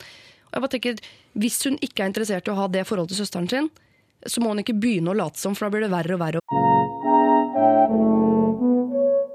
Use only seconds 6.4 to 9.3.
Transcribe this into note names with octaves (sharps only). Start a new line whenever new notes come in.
C#2 A#2 C#3 F#3 F5 A#5
B3 D4 G#4 E5 G5 A#5
A2 D4 C#5 E5 G5
F#1 A3
B3
C#5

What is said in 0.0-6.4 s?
Og jeg bare tenker, Hvis hun ikke er interessert i å ha det forholdet til søsteren sin, så må hun ikke begynne å late som, for da blir det verre og verre